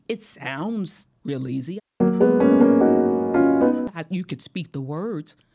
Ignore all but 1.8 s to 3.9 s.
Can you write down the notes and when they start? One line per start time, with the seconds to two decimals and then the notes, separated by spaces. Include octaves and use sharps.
2.00 F#3 A#3
2.20 G#3 B3
2.40 A#3 C#4
2.60 A#3 C#4
2.80 D#4 F#4
3.34 C#4 F4
3.61 B3 D#4